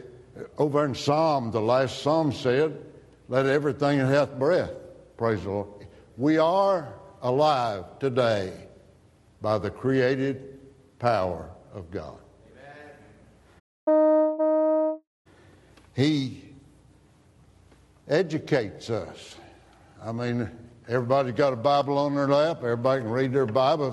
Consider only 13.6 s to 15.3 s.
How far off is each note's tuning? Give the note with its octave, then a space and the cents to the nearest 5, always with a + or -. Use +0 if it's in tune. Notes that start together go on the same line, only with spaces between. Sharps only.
D#4 -10
D#4 +5